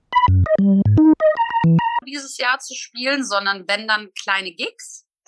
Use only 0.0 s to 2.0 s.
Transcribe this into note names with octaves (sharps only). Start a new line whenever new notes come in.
B5
F#2
D#5
G3
G#2
D#4
D#5
A#5
A#5
E3
A#5